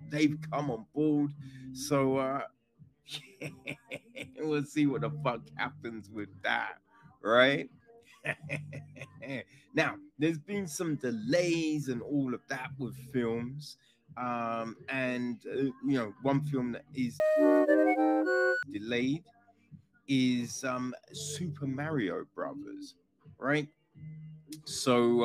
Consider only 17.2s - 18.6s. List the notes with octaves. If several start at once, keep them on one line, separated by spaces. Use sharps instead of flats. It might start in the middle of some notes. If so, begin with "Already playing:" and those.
Already playing: D#5
D4 F#4 A#4
D#4 G4 C5 D5
D#5
F#5
D#4 A4 C5 G5
F#4 C5 F#6